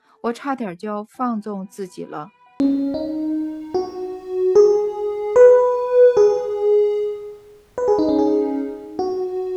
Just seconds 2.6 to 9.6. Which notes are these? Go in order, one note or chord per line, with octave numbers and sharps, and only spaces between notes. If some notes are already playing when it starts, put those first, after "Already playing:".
Already playing: C#4
D#4
F#4
G#4
B4
G#4
B4
G#4
D#4
C#4
G#4
F#4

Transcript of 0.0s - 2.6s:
我差点就要放纵自己了，